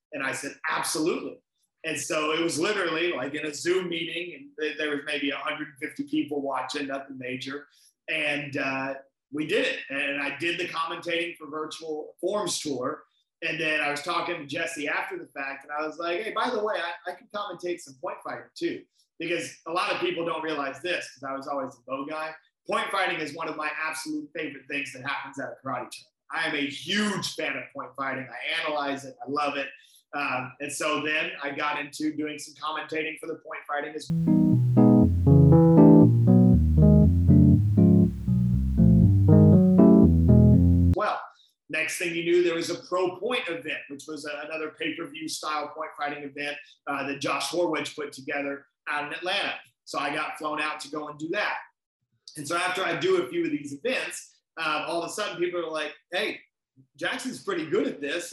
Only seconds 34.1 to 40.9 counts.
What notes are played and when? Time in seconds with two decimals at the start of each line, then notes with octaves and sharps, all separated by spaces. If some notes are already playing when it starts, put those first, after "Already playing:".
Already playing: E3
34.27 G3 B3 D#4
34.52 B2
34.77 G#3 B3 D#4 G#4
35.02 F2
35.27 C#3 E3
35.52 E3
35.77 A3 D4 G4
36.03 A#2
36.27 F#3 B3
36.53 D#2
36.77 D#3 G#3
37.02 F2
37.28 C#3 F#3 A3 D4
37.53 G#2
37.77 F3 G#3 C#4 F4
38.03 C2
38.28 B2 F#3
38.53 C2
38.78 A#2 F3 A3
39.02 G2
39.28 D#3 G#3
39.52 F#3
39.78 A3 C#4 E4 G4
40.03 E2
40.28 B2 G#3
40.53 F2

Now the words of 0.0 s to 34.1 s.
And I said, Absolutely. And so it was literally like in a Zoom meeting, and there was maybe 150 people watching, nothing major. And uh, we did it. And I did the commentating for Virtual Forms Tour. And then I was talking to Jesse after the fact, and I was like, hey, by the way, I, I can commentate some point fighting too. Because a lot of people don't realize this, because I was always a bo guy. Point fighting is one of my absolute favorite things that happens at a karate tournament. I am a huge fan of point fighting. I analyze it, I love it. Um, and so then I got into doing some commentating for the point fighting as